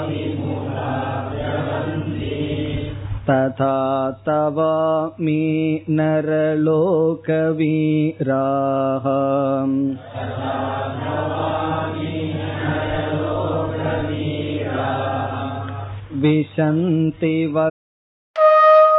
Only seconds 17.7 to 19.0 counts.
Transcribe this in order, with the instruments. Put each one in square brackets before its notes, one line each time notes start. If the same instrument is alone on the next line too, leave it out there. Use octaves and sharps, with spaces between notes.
[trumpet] D#5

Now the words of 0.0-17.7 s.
तथा तवामि नरलोकवीराः विशन्ति